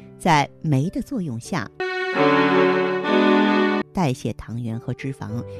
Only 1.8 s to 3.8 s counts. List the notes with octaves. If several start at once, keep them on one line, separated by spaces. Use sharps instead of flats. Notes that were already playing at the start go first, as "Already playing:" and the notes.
Already playing: F#4
D3 F#3 C#4
G#3 B3 D4 F#4
F#4